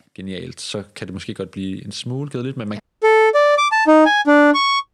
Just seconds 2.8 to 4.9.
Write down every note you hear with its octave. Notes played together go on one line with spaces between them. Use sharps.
A4
D5
D6
A5
D#4
G#5
D4
C#6